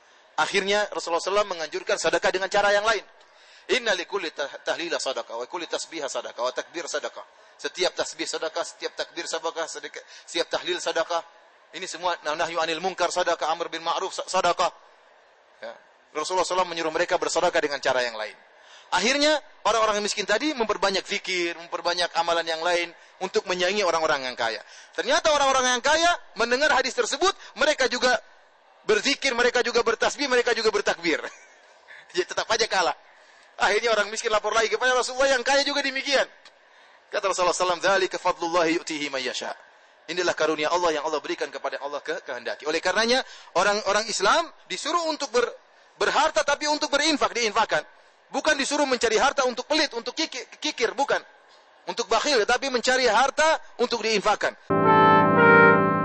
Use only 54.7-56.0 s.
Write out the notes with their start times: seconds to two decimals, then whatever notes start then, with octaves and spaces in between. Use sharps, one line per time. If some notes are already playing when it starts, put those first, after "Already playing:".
Already playing: A1 G2 E3 G3 C4
54.86 A4
55.38 A#4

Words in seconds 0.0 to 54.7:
Akhirnya Rasulullah SAW menganjurkan sedekah dengan cara yang lain. Inna likulli tahlila sadaqah wa kulli tasbihah sadaqah wa takbir sadaqah. Setiap tasbih sadaqah, setiap takbir sadaqah, setiap tahlil sadaqah. Ini semua nahyu anil munkar sadaqah, amr bin ma'ruf sadaqah. Ya. Rasulullah SAW menyuruh mereka bersedekah dengan cara yang lain. Akhirnya orang-orang miskin tadi memperbanyak fikir, memperbanyak amalan yang lain untuk menyaingi orang-orang yang kaya. Ternyata orang-orang yang kaya mendengar hadis tersebut, mereka juga berzikir, mereka juga bertasbih, mereka juga bertakbir. Jadi tetap aja kalah. Akhirnya orang miskin lapor lagi kepada Rasulullah yang kaya juga demikian. Kata Rasulullah SAW, "Dzalika fadlullah yu'tihi may yasha." Inilah karunia Allah yang Allah berikan kepada Allah ke kehendaki. Oleh karenanya, orang-orang Islam disuruh untuk ber, berharta tapi untuk berinfak, diinfakkan. Bukan disuruh mencari harta untuk pelit, untuk kikir, bukan. Untuk bakhil, tapi mencari harta untuk diinfakkan.